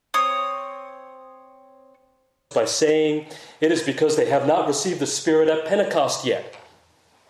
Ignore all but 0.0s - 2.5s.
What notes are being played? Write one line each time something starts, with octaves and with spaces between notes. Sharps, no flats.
C4 C#5 D#6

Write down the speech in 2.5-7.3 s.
by saying it is because they have not received the Spirit at Pentecost yet.